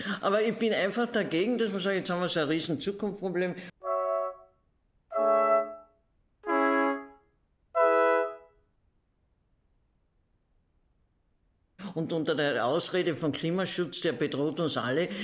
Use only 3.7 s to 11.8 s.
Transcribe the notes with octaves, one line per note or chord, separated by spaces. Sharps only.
F#4 C#5 E5
A3 D4 G#4 C#5 E5
C#4 E4 G#4
E4 G#4 B4 E5